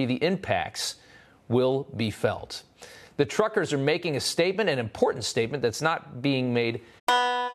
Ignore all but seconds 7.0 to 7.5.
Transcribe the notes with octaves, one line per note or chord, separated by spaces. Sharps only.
B3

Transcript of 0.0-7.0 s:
The impacts will be felt. The truckers are making a statement, an important statement that's not being made